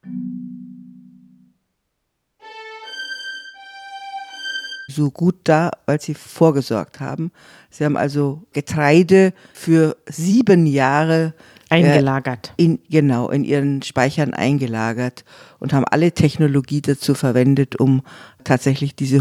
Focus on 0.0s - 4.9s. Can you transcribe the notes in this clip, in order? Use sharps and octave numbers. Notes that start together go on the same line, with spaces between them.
D#3 F#3 G3 B3
A4
G6
G5
G6